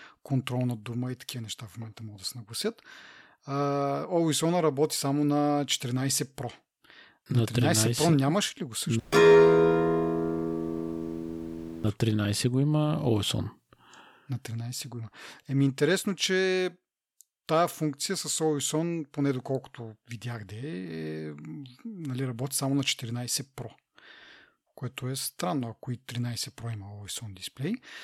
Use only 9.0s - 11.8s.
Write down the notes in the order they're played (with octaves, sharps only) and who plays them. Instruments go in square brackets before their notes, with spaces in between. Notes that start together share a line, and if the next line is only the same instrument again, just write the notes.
[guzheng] E2 F4 A#4